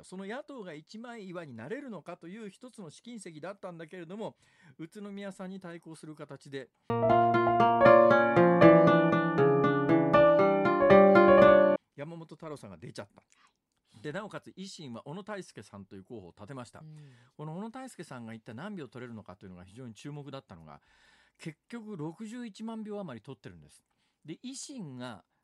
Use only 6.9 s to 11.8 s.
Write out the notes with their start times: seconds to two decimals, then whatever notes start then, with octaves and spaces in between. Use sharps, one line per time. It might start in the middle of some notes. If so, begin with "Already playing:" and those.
Already playing: A#2 A#3
7.02 E5
7.10 F4 F5
7.34 F4
7.47 F5
7.60 A#3
7.81 C#5
7.85 F4 D5
8.11 C#4
8.36 F3
8.61 E3 D5
8.87 D4
9.12 D4
9.38 C#3
9.64 D4
9.89 E3
10.13 D4 D5
10.39 G3
10.65 F4
10.80 C#5
10.90 G3 D5
11.15 F4
11.28 C#5
11.38 D4 D5
11.47 C#5